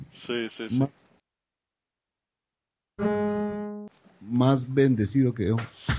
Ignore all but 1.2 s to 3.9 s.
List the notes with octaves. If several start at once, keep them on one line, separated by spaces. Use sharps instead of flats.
G#3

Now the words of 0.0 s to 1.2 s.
Sí, sí, sí. más,